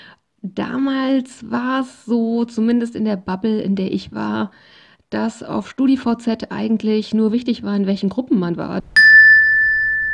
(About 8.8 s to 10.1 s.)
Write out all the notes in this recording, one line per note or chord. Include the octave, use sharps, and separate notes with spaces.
A6